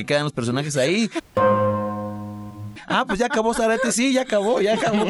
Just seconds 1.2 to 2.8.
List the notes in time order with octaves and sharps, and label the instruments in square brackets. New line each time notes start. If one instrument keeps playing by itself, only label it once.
[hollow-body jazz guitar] G#2 [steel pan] C5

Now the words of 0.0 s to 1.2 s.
que quedan los personajes ahí.